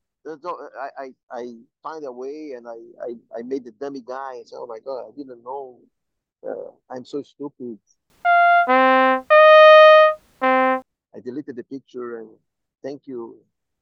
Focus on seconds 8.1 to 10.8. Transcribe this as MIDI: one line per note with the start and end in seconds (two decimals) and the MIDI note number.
8.25 8.62 77
8.68 9.15 60
9.31 10.09 75
10.42 10.74 60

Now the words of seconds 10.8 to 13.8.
I deleted the picture and thank you.